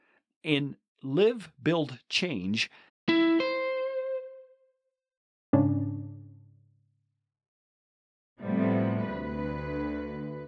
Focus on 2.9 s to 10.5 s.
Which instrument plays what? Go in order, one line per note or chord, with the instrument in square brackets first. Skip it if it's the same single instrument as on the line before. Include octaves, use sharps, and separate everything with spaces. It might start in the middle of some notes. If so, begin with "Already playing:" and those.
[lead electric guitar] E4
C5
[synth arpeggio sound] G#2 C#3 C#4 D4
[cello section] A2 C3 F3 G3 A3 B3
D2 B4